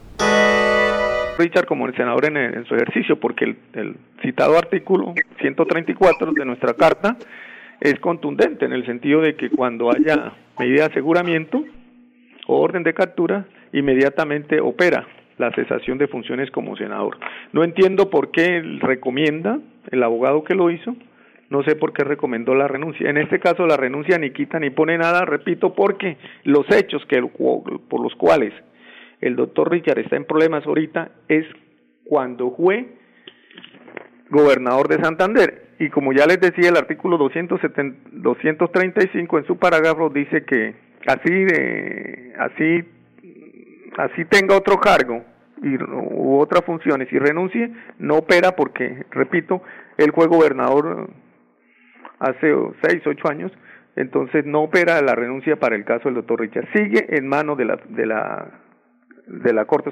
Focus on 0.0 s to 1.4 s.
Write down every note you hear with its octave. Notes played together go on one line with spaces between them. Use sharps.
G#3 F#4 A4 B4 D5 D#5 A5